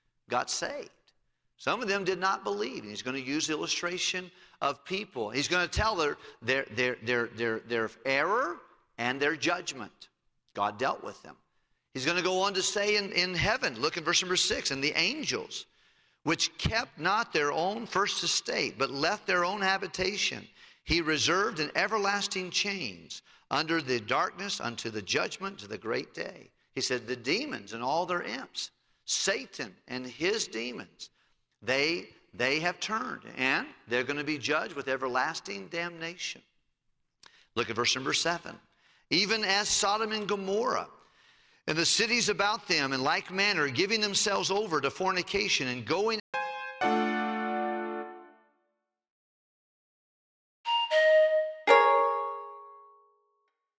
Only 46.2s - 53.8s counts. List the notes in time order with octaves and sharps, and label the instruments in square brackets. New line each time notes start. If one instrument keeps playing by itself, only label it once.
[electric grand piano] C5 G#5
A3 D4 F4 A4 D5 F#5
[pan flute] A#5
D#5
[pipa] G#4 A#4 C#5